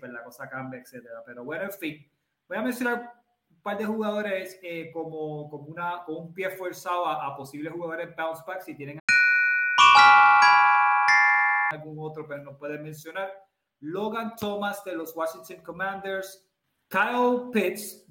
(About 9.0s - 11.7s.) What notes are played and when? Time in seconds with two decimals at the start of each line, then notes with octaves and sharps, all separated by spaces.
9.09 F#6 A#6 D7 D#7
9.78 B5 C#6 D6 D7 E7
9.95 G#5 F6 B6
10.42 B5 G#6 D7
11.08 A6 A#6 C7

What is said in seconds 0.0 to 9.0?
pues la cosa cambia, etcétera. Pero bueno, en fin, voy a mencionar par de jugadores eh, como, como una, con un pie forzado a, posibles jugadores bounce back. Si tienen